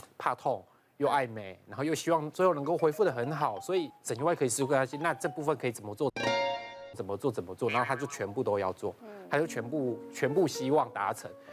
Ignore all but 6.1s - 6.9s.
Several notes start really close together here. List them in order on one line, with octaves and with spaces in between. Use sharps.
G5 C#5 A#5 F5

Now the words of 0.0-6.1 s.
怕痛。”又爱美，然后又希望最后能够恢复的很好，所以整形外科医师会跟他说，那这部分可以怎么做？